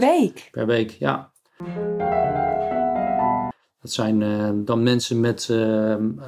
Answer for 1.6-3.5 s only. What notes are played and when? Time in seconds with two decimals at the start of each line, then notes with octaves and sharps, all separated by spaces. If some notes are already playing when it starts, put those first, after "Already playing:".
Already playing: F3
1.76 G#3
2.00 D#2 F5 G5
2.12 E5 F#5
2.24 D3 E5 F#5
2.35 F5 G5
2.47 G#3 E5 F#5
2.71 B3 E5 F#5
2.95 C2 D#5 F5
3.07 E5 F#5
3.19 B2 A5 B5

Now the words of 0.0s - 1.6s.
Per week? Per week, ja.